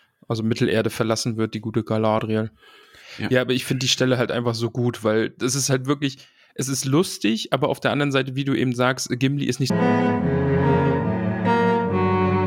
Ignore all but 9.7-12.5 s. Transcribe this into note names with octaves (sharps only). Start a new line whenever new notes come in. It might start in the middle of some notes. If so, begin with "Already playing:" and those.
Already playing: A2 F3 G#3
B3
F2 C#3 E3
A#3
A2 F#3
A#3
G2 D3 F#3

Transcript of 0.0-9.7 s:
Also Mittelerde verlassen wird, die gute Galadriel. Ja, ja aber ich finde die Stelle halt einfach so gut, weil das ist halt wirklich, es ist lustig, aber auf der anderen Seite, wie du eben sagst, Gimli ist nicht